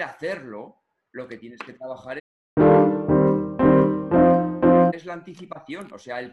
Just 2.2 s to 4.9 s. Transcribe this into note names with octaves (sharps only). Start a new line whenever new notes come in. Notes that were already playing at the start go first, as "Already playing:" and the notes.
D#3 G3 D4 F4 A4
D#3 G3 C4
D#3 G3 C4
F3 C4 D#4
F3 C4 D#4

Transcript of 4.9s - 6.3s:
es la anticipación. O sea, el